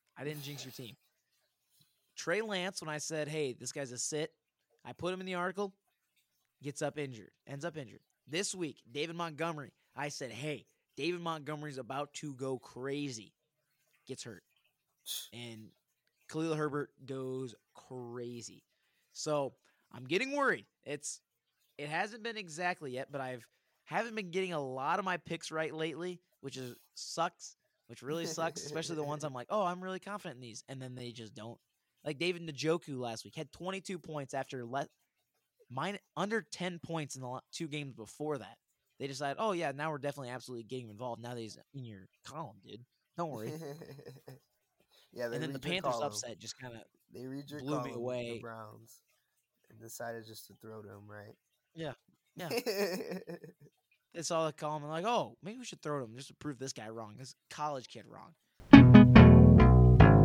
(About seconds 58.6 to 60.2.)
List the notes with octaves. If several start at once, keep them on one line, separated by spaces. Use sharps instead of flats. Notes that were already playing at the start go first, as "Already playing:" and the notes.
F#1 E2 B2 A3 C#4
G#3 B3
E1 E2 B2 F#3 A3
B1 B2
G#1 C#3